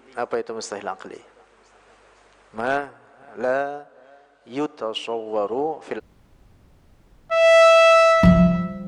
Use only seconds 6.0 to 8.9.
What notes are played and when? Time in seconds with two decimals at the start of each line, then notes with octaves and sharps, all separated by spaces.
7.32 E5
8.23 F3 G3